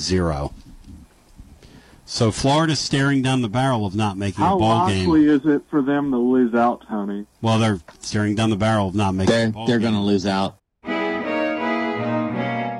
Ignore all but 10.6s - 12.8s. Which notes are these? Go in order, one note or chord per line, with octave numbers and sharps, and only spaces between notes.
G3 B3 E4 G#4 B4
A#3 D#4 A#4 C#5
A#3 E4 G#4 B4
A#2 A#3 D#4
B2 G3 A#3 C#4